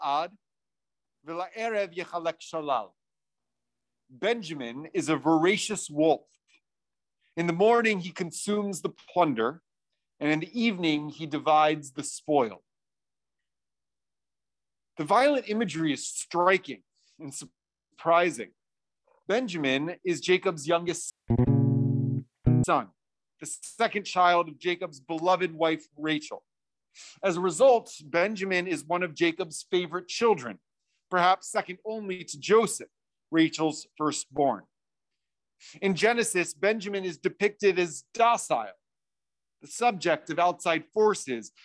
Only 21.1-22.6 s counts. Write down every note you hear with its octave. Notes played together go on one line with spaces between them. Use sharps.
A#2
B2
A#2 C#3
B2 D#3